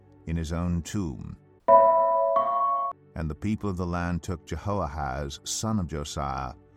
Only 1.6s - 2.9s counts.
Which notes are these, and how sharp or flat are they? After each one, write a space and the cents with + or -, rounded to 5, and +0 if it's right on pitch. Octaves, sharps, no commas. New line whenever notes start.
C#5 +0 E5 +10 B5 +0
F5 -10 C#6 +0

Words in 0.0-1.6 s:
in his own tomb.